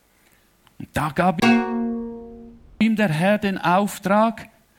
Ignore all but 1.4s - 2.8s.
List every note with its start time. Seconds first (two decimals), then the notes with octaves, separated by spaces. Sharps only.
1.42 A#3 F#4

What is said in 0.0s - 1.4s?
Und da gab